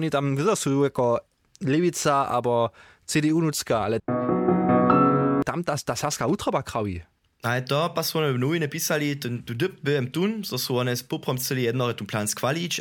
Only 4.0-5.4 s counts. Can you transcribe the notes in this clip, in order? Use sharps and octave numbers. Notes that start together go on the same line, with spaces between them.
B2
F#3
F#3
B2
C#3 E6
C#3